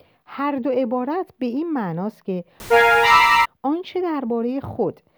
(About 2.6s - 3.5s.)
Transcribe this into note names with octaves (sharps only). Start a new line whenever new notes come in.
A#4 F5 G#5
A#5 B5 D6 E6 C7